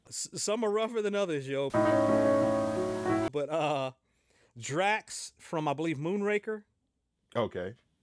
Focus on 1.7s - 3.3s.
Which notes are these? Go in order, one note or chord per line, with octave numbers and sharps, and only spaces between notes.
A2 D#4
D#4
C#4
A3 C#4
C#4
A2
F#3
F#4
A2 E4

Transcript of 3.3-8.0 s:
But uh, Drax from I believe Moonraker, Okay.